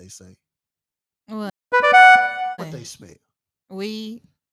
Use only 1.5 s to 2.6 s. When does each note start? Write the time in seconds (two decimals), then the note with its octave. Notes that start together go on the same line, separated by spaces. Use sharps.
1.73 B4
1.83 D5
1.93 F#5